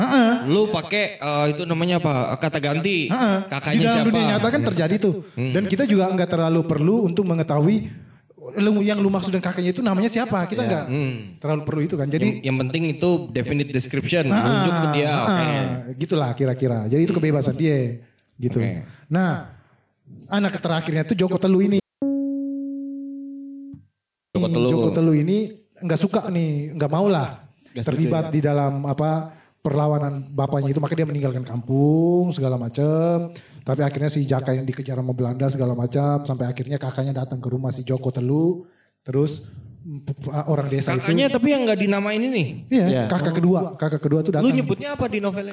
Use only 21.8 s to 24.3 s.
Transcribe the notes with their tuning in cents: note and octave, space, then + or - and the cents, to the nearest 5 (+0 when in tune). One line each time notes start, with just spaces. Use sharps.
C#4 -5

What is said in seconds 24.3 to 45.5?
Joko Telu. ini nggak suka nih, nggak mau lah terlibat di dalam apa perlawanan bapaknya itu maka dia meninggalkan kampung segala macam tapi akhirnya si Jaka yang dikejar sama Belanda segala macam sampai akhirnya kakaknya datang ke rumah si Joko Telu terus orang desa Kakaknya itu tapi yang nggak dinamain ini. iya Iya. kakak kedua kakak kedua tuh Lu datang nyebutnya apa di novel ini?